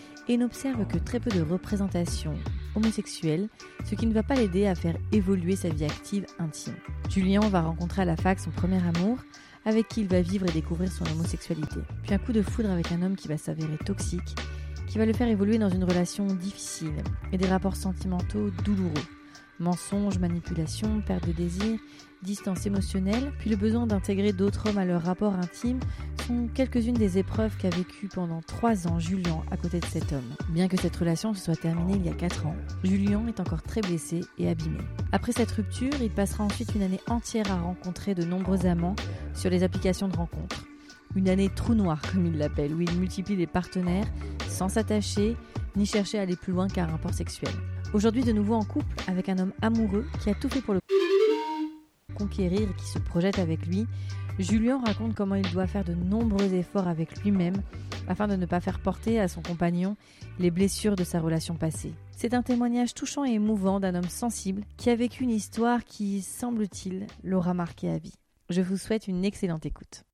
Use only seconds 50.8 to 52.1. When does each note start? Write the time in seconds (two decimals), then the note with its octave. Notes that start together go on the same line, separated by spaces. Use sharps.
50.89 G4
50.99 F4
51.09 G4
51.19 A4
51.29 D#4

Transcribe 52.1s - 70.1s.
conquérir et qui se projette avec lui, Julien raconte comment il doit faire de nombreux efforts avec lui-même afin de ne pas faire porter à son compagnon les blessures de sa relation passée. C'est un témoignage touchant et émouvant d'un homme sensible qui a vécu une histoire qui, semble-t-il, l'aura marqué à vie. Je vous souhaite une excellente écoute.